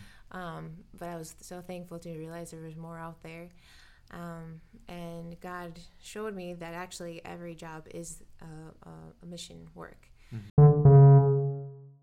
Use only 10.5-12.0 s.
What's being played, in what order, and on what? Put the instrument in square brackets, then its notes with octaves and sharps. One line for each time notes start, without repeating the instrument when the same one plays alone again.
[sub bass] D3
C#3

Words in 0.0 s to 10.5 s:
Um, but I was so thankful to realize there was more out there. Um, and God showed me that actually every job is a, a, a mission work.